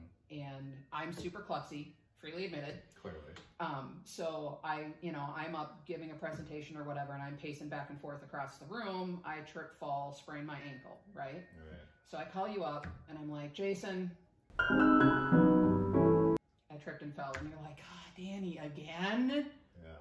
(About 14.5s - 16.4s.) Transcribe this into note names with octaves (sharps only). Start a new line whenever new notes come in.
F6 G6
G#3 C4 D#4
E6 F#6
C#3 F#6 G#6
F#3 B3 D#4
G2
E3 A3 C#4 E4